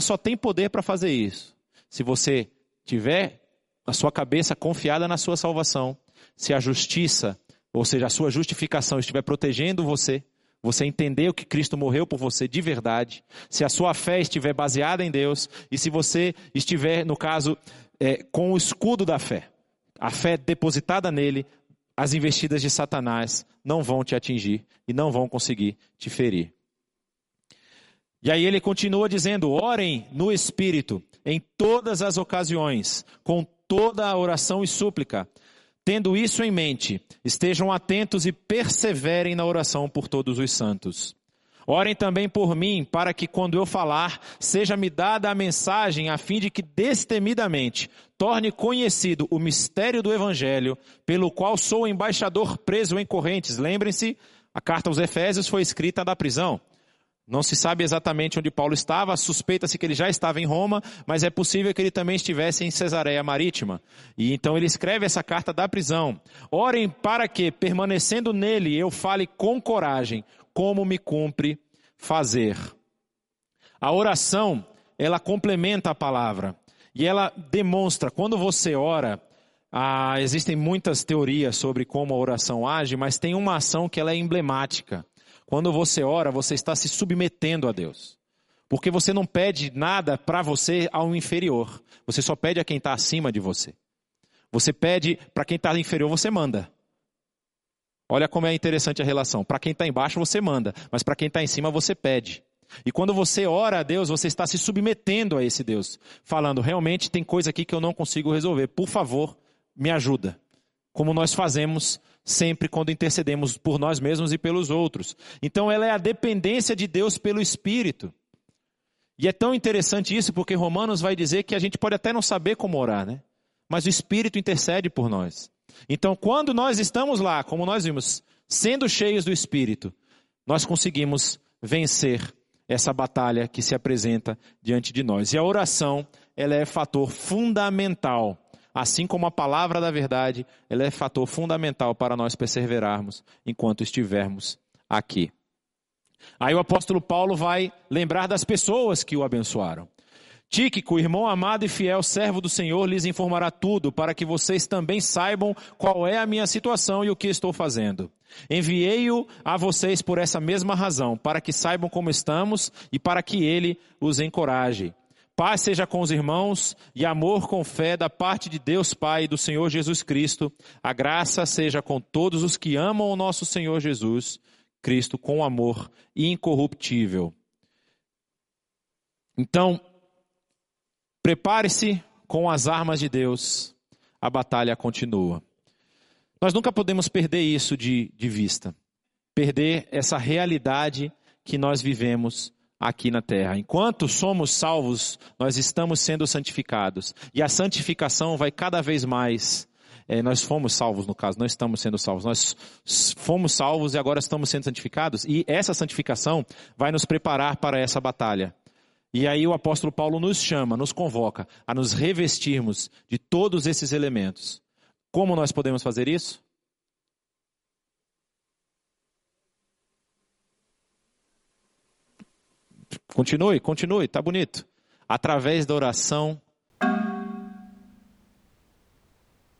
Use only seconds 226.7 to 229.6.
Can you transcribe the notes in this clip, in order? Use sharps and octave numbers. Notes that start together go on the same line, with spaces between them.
G3 A3 B3 G4 F#5 C#6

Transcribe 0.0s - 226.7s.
só tem poder para fazer isso se você tiver a sua cabeça confiada na sua salvação, se a justiça, ou seja, a sua justificação estiver protegendo você, você entender o que Cristo morreu por você de verdade, se a sua fé estiver baseada em Deus e se você estiver, no caso, é, com o escudo da fé, a fé depositada nele, as investidas de Satanás não vão te atingir e não vão conseguir te ferir. E aí ele continua dizendo: orem no Espírito em todas as ocasiões, com toda a oração e súplica. Tendo isso em mente, estejam atentos e perseverem na oração por todos os santos. Orem também por mim, para que quando eu falar, seja-me dada a mensagem a fim de que destemidamente torne conhecido o mistério do Evangelho, pelo qual sou embaixador preso em correntes. Lembrem-se, a carta aos Efésios foi escrita da prisão. Não se sabe exatamente onde Paulo estava, suspeita-se que ele já estava em Roma, mas é possível que ele também estivesse em Cesareia Marítima. E então ele escreve essa carta da prisão. Orem para que, permanecendo nele, eu fale com coragem como me cumpre fazer. A oração, ela complementa a palavra. E ela demonstra, quando você ora, ah, existem muitas teorias sobre como a oração age, mas tem uma ação que ela é emblemática. Quando você ora, você está se submetendo a Deus. Porque você não pede nada para você ao inferior. Você só pede a quem está acima de você. Você pede para quem está inferior, você manda. Olha como é interessante a relação. Para quem está embaixo, você manda. Mas para quem está em cima, você pede. E quando você ora a Deus, você está se submetendo a esse Deus. Falando, realmente tem coisa aqui que eu não consigo resolver. Por favor, me ajuda. Como nós fazemos sempre quando intercedemos por nós mesmos e pelos outros. Então ela é a dependência de Deus pelo Espírito. E é tão interessante isso porque Romanos vai dizer que a gente pode até não saber como orar, né? Mas o Espírito intercede por nós. Então quando nós estamos lá, como nós vimos, sendo cheios do Espírito, nós conseguimos vencer essa batalha que se apresenta diante de nós. E a oração, ela é fator fundamental assim como a palavra da verdade, ela é fator fundamental para nós perseverarmos enquanto estivermos aqui. Aí o apóstolo Paulo vai lembrar das pessoas que o abençoaram. Tíquico, irmão amado e fiel servo do Senhor, lhes informará tudo, para que vocês também saibam qual é a minha situação e o que estou fazendo. Enviei-o a vocês por essa mesma razão, para que saibam como estamos e para que ele os encoraje. Paz seja com os irmãos e amor com fé da parte de Deus Pai e do Senhor Jesus Cristo. A graça seja com todos os que amam o nosso Senhor Jesus Cristo com amor incorruptível. Então, prepare-se com as armas de Deus. A batalha continua. Nós nunca podemos perder isso de, de vista. Perder essa realidade que nós vivemos aqui na terra. Enquanto somos salvos, nós estamos sendo santificados. E a santificação vai cada vez mais. É, nós fomos salvos, no caso, não estamos sendo salvos. Nós fomos salvos e agora estamos sendo santificados. E essa santificação vai nos preparar para essa batalha. E aí o apóstolo Paulo nos chama, nos convoca a nos revestirmos de todos esses elementos. Como nós podemos fazer isso? Continue, continue, tá bonito. Através da oração